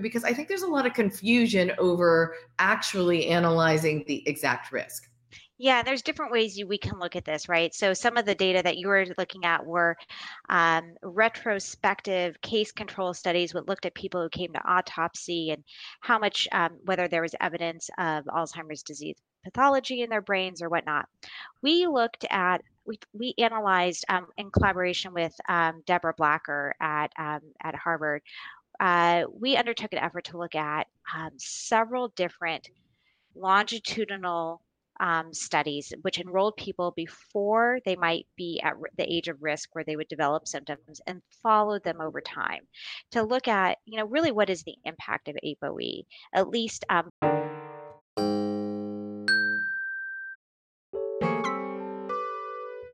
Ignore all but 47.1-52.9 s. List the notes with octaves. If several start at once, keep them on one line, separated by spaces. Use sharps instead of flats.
D3 D#3 D4
G#2 G5
G6
G4 A4 C#5
D#3 F3 A3 A#3 G#4 G#5 C#6 C#7
G3 C4 C6 E6 B6
A5
B4 D6